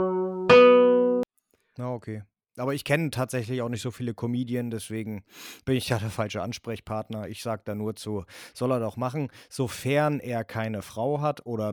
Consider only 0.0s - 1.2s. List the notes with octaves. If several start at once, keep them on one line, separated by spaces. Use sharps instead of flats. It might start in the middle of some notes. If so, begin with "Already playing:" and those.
Already playing: F#3
B3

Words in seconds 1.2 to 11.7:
Na, okay. Aber ich kenne tatsächlich auch nicht so viele Comedien, deswegen bin ich da der falsche Ansprechpartner. Ich sag da nur zu, soll er doch machen, sofern er keine Frau hat oder